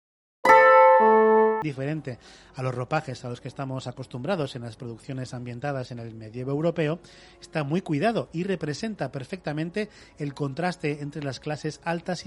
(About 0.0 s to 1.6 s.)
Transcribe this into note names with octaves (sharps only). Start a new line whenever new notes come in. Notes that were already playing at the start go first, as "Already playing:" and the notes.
A4 C5 B5
A3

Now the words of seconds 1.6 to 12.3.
diferente a los ropajes a los que estamos acostumbrados en las producciones ambientadas en el medievo europeo, está muy cuidado y representa perfectamente el contraste entre las clases altas